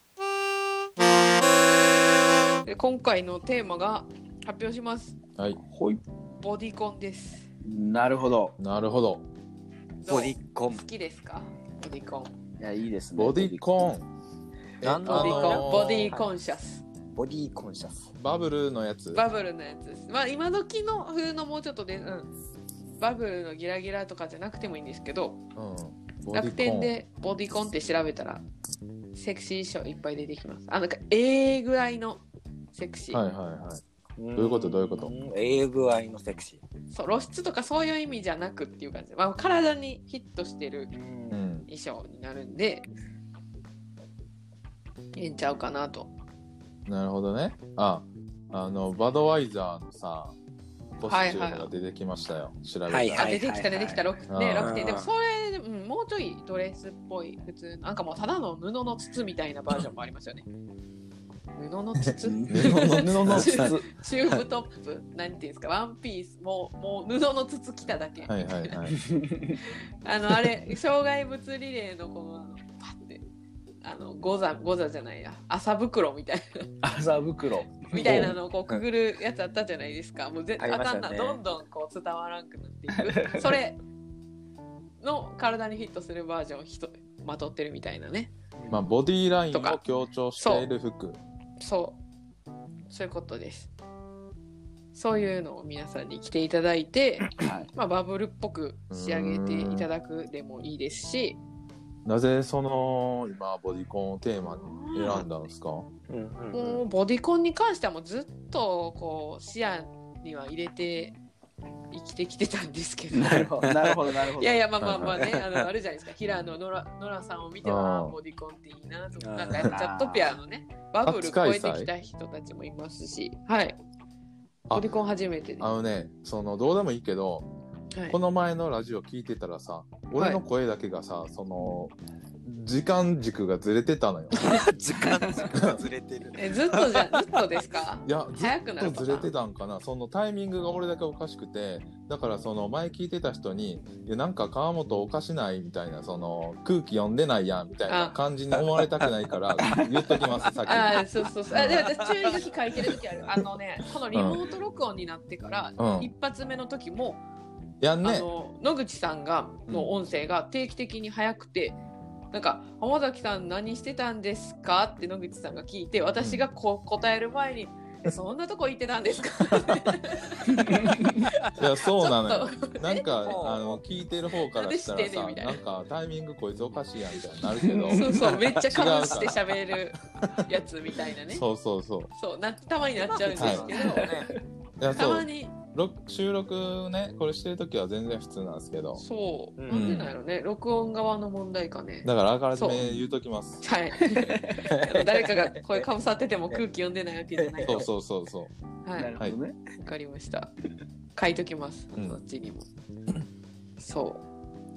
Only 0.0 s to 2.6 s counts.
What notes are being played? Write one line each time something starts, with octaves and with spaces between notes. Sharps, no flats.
G4
F3 A#3 F4
E3 C4 C#5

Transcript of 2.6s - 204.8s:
で今回のテーマが発表します。はい。ほい。ボディコンですなるほど。なるほど。ボディコン好きですか？ボディコンいや、いいですね。ボディコン。えなんボディコン、あのーボディコンシャスボディコンシャスバブルのやつ。バブルのやつですまあ今時の風のもうちょっとで、うん、バブルのギラギラとかじゃなくてもいいんですけどうん。ボディコン楽天。でボディコンって調べたらセクシー衣装いっぱい出てきますあなんかええぐらいのセクシー、はいはいはい。どういうこと？どういうこと？ええ具合のセクシそう露出とかそういう意味じゃなくっていう感じ。で、まあ、体にフィットしてるーうん。衣装になるんでええんちゃうかなと。なるほどね。あ、あの、バドワイザーのさ、コスチュームが出てきましたよ。調べたら。は出てきた出てきた、ろくね、あー楽天でもそれ、うん、もうちょいドレスっぽい普通なんかもうただの布の筒みたいなバージョンもありますよね布の筒？布 布のの筒。チューブトップ？なんていうんですか？ワンピース。もうもう布の筒着ただけ、はいはいはい。あのあれ障害物リレーのこのあのパッてあのゴザゴザじゃないや。麻袋みたいな。麻袋。みたいなのをこうくぐるやつあったじゃないですか。もうぜありあかんな、どんどんこう伝わらんくなっていく。それの体にフィットするバージョンをまとってるみたいなね。まあ、ボディラインを強調している服。そう。そういうことです。そういうのを皆さんに着ていただいて、はい。まあ、バブルっぽく仕上げていただくでもいいですし。なぜその、今、ボディコンをテーマに選んだんですか？うん。うん。もうボディコンに関してはもうずっとこう視野には入れて生きてきてたんですけど。なるほど、なるほど、なるほど。いやいやまあまあまあねあのあるじゃないですか。平野ノラノラさんを見てあはーボディコンっていいなとあーなんかチャットピアのね。バブル超えてきた人たちもいますし。はい。あボディコン初めてであのね、その、どうでもいいけど、はい。この前のラジオ聞いてたらさ、俺の声だけがさ、その、時間軸がずれてたのよ。時間軸がずれてる。え、ずっとじゃ、 ずっとですか？いや、ず早くなるパターンっとずれてたんかな。そのタイミングが俺だけおかしくて、だからその前聞いてた人に、いや、なんか川本おかしないみたいな、その空気読んでないやんみたいなあ感じに思われたくないから、言っときます、さっき。ああ、そうそうそう。あ、で、私注意書き書いてる時ある。あのね、このリモート録音になってから、うん一発目の時も、やんね。あの、野口さんが、の音声が定期的に早くて、なんか、浜崎さん何してたんですか？って野口さんが聞いて、私がこう答える前に、えそんなとこ行ってたんですか？いや、そうなのよ。なんか、 え？あの、聞いてる方からしたらさ、なんかタイミングこいつおかしいやんみたいになるけど。そうそう、めっちゃかぶ違して喋るやつみたいなね。そうそうそう。そうな、たまになっちゃうんですけど、ね。いや、そう。たまに、ろ収録ね、これしてるときは全然普通なんですけど。そう、うんなんでなんやろね、録音側の問題かね。だから、あからじめ言うときます。はい。あの誰かが声かぶさってても空気読んでないわけじゃないと。そうそうそうそう。はい。わなるほどね。かりました。書いときます。うんそっちにも。そう。